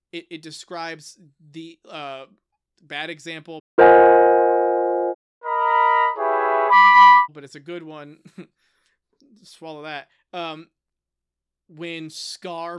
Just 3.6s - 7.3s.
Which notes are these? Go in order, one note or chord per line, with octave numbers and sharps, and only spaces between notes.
F4 A#4 C5 D#5 F#5 G#5
A#4 D#5 A#5 B5
E4 G4 G#4 B4 C#5 E5
B5 D6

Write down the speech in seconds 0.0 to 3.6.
It, it describes the uh, bad example,